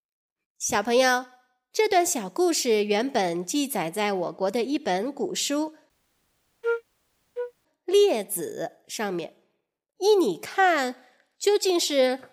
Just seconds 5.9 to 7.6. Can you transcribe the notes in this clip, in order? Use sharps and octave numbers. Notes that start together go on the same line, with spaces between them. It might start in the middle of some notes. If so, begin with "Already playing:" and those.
A#4
B4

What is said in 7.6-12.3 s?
《列子》上面。依你看，究竟是？